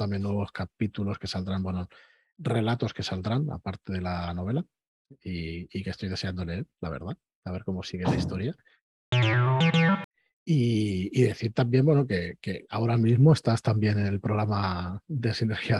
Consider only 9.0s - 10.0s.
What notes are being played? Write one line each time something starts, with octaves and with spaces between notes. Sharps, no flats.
B2
A2
B2
C3
E3
E3
G3